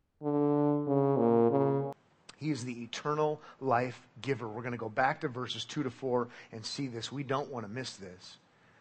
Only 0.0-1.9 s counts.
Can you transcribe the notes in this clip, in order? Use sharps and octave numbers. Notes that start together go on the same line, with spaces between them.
D3
C#3
A#2
C#3